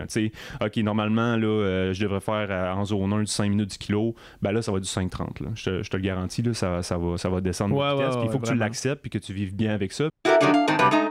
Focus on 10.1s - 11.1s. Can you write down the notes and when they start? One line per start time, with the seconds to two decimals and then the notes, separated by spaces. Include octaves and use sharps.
10.25 E4 F#4 G4 A4 A#4
10.41 D#3 F#3 G3 A3 D4
10.54 F5
10.68 G#2 D#3 C4 A5
10.79 G2 C3 F#3 G3 B4
10.91 G#3 A3 D#4 A#5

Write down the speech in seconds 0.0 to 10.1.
sais OK, normalement, là, euh, je devrais faire euh, en zone 1 du 5 minutes du kilo. Ben là, ça va du 5,30. Je, je, te le garantis, là, ça, ça, va, ça va descendre de vitesse. il faut que tu l'acceptes puis que tu vives bien avec ça.